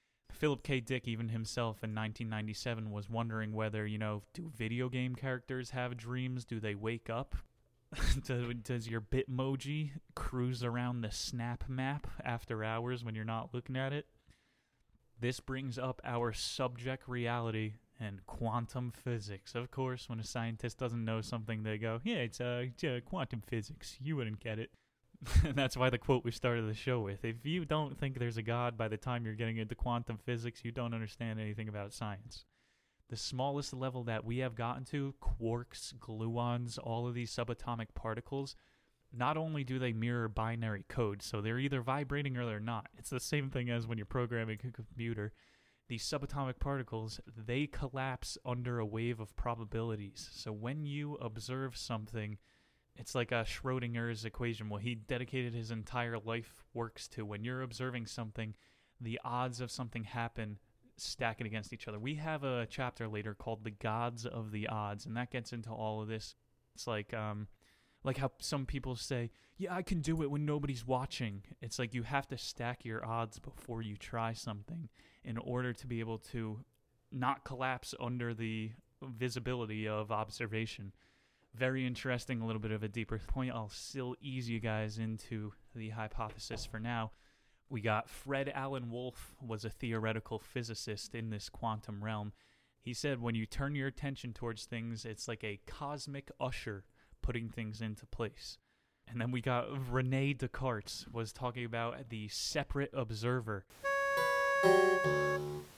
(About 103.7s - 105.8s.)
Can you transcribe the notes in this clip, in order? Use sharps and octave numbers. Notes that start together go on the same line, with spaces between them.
C#5
B4
F#3 G3
D2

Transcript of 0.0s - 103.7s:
Philip K. Dick, even himself in 1997, was wondering whether, you know, do video game characters have dreams? Do they wake up? Does your Bitmoji cruise around the snap map after hours when you're not looking at it? This brings up our subject reality and quantum physics. Of course, when a scientist doesn't know something, they go, "Yeah, it's uh, yeah, quantum physics. You wouldn't get it." and that's why the quote we started the show with. If you don't think there's a god by the time you're getting into quantum physics, you don't understand anything about science. The smallest level that we have gotten to, quarks, gluons, all of these subatomic particles, not only do they mirror binary code, so they're either vibrating or they're not. It's the same thing as when you're programming a computer. These subatomic particles they collapse under a wave of probabilities. So when you observe something it's like a schrodinger's equation what he dedicated his entire life works to. When you're observing something the odds of something happen stack it against each other we have a chapter later called the gods of the odds and that gets into all of this it's like um like how some people say, "Yeah, I can do it when nobody's watching." It's like you have to stack your odds before you try something in order to be able to not collapse under the visibility of observation. Very interesting, a little bit of a deeper point. I'll still ease you guys into the hypothesis for now. We got Fred Alan Wolf was a theoretical physicist in this quantum realm. He said when you turn your attention towards things, it's like a cosmic usher putting things into place. And then we got Rene Descartes was talking about the separate observer.